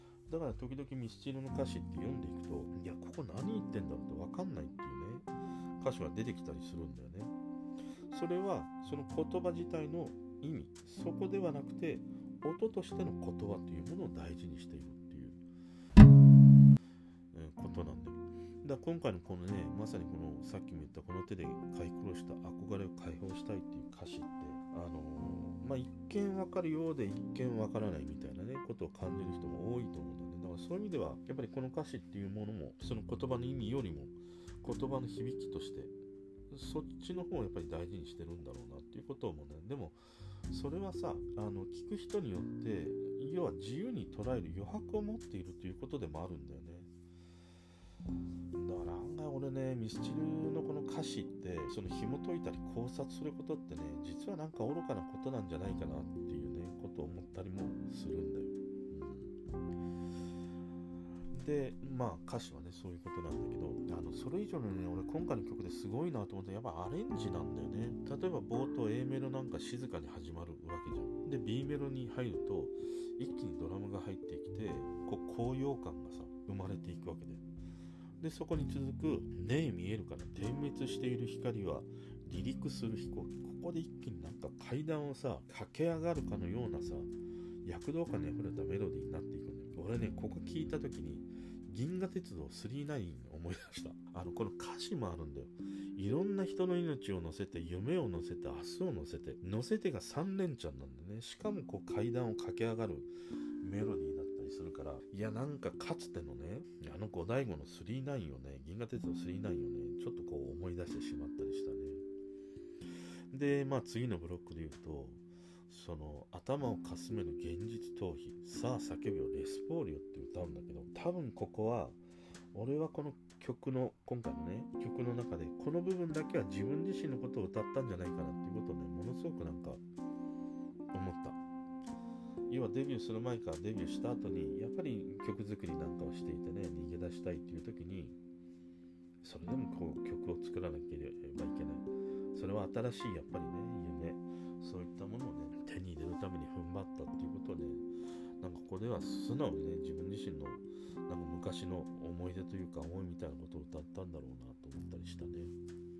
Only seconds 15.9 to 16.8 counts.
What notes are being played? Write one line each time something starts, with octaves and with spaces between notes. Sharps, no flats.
C#3 G#3